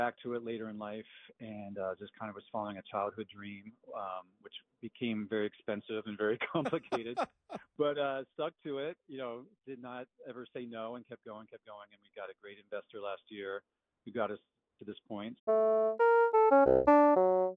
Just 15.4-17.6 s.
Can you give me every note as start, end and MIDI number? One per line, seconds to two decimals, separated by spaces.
15.48 15.90 57
15.99 16.26 70
16.33 16.48 69
16.51 16.61 61
16.66 16.79 36
16.87 17.12 62
17.16 17.47 54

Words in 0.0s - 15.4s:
back to it later in life and uh, just kind of was following a childhood dream, um, which became very expensive and very complicated, but uh, stuck to it. You know, did not ever say no and kept going, kept going, and we got a great investor last year who got us to this point.